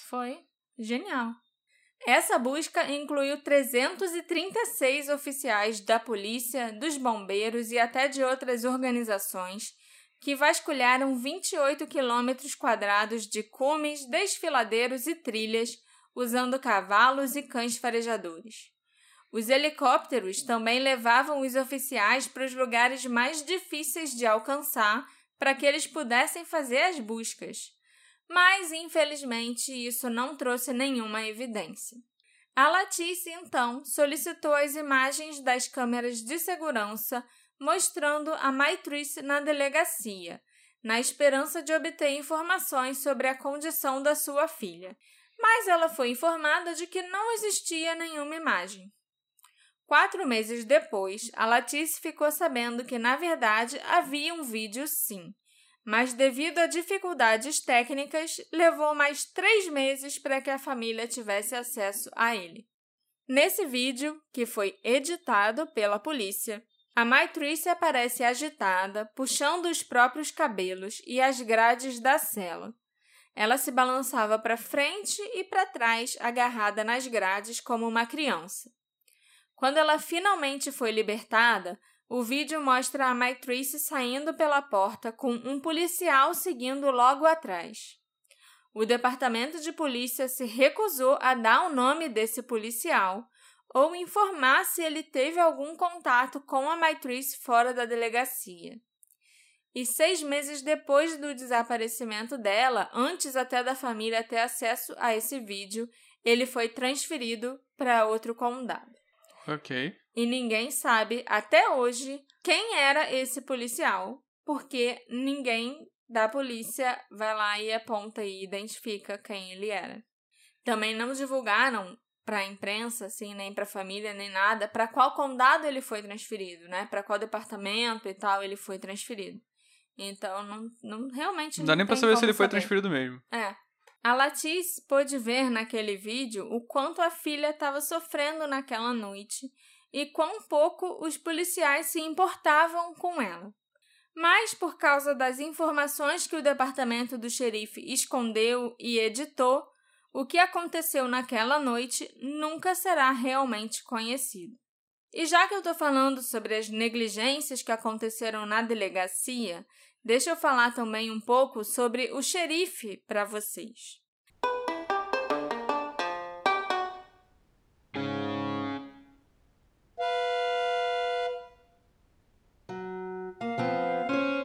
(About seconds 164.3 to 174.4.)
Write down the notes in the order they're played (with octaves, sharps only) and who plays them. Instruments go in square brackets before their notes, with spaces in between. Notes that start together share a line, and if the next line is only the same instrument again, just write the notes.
[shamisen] B4
E4
G4
C5
D3
A#3
D4
F3
G4
F#4
[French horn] G#2 [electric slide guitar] C#4 G#4
[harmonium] B4 F5
[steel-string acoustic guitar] F#3
[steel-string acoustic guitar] A#3 [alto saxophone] F5
[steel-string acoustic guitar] F3 B3 C4
[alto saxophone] C#4 [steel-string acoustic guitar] C5 C#5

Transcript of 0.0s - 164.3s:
Foi. Genial. Essa busca incluiu 336 oficiais da polícia, dos bombeiros e até de outras organizações que vasculharam 28 quilômetros quadrados de cumes, desfiladeiros e trilhas usando cavalos e cães farejadores. Os helicópteros também levavam os oficiais para os lugares mais difíceis de alcançar para que eles pudessem fazer as buscas. Mas, infelizmente, isso não trouxe nenhuma evidência. A Latice, então, solicitou as imagens das câmeras de segurança mostrando a Maitrice na delegacia, na esperança de obter informações sobre a condição da sua filha. Mas ela foi informada de que não existia nenhuma imagem. Quatro meses depois, a Latice ficou sabendo que, na verdade, havia um vídeo sim, mas devido a dificuldades técnicas, levou mais três meses para que a família tivesse acesso a ele. Nesse vídeo, que foi editado pela polícia, a Maitrice aparece agitada, puxando os próprios cabelos e as grades da cela. Ela se balançava para frente e para trás, agarrada nas grades como uma criança. Quando ela finalmente foi libertada, o vídeo mostra a Maitrice saindo pela porta com um policial seguindo logo atrás. O departamento de polícia se recusou a dar o nome desse policial, ou informar se ele teve algum contato com a Maitrice fora da delegacia. E seis meses depois do desaparecimento dela, antes até da família ter acesso a esse vídeo, ele foi transferido para outro condado. Ok. E ninguém sabe até hoje quem era esse policial, porque ninguém da polícia vai lá e aponta e identifica quem ele era. Também não divulgaram para a imprensa, assim, nem para a família, nem nada, para qual condado ele foi transferido, né? Para qual departamento e tal ele foi transferido. Então, não, não realmente não dá nem para saber se ele saber. foi transferido mesmo. É. A Latice pôde ver naquele vídeo o quanto a filha estava sofrendo naquela noite e quão pouco os policiais se importavam com ela. Mas, por causa das informações que o departamento do xerife escondeu e editou, o que aconteceu naquela noite nunca será realmente conhecido. E já que eu estou falando sobre as negligências que aconteceram na delegacia, deixa eu falar também um pouco sobre o xerife para vocês.